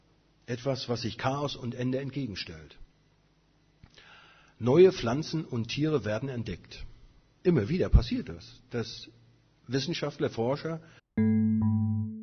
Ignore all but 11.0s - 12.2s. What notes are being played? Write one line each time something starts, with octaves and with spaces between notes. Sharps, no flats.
G#2 A3
G#2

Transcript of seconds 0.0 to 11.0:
Etwas, was sich Chaos und Ende entgegenstellt. Neue Pflanzen und Tiere werden entdeckt. Immer wieder passiert das, dass Wissenschaftler, Forscher